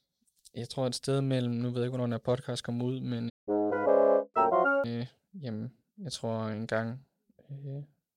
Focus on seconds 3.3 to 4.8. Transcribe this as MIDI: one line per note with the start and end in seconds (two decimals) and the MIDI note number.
3.48 3.69 44
3.72 3.85 44
3.72 3.85 71
3.72 3.85 77
3.86 4.18 56
3.86 4.18 61
3.86 4.18 71
3.86 4.18 72
3.86 4.18 74
3.86 4.18 76
4.36 4.46 42
4.36 4.46 46
4.36 4.46 57
4.36 4.46 79
4.36 4.46 82
4.36 4.46 88
4.51 4.63 53
4.51 4.63 54
4.51 4.63 66
4.51 4.63 76
4.51 4.63 77
4.51 4.63 84
4.63 4.80 61
4.63 4.80 73
4.63 4.80 89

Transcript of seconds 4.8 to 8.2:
øh, jamen, jeg tror en gang, øh,